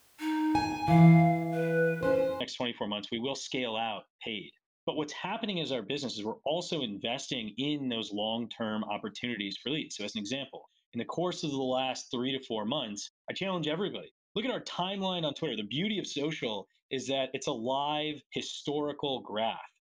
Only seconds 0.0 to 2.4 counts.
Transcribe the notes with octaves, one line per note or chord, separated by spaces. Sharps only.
D#4
G#5
E3 F5
B4
C#4 C5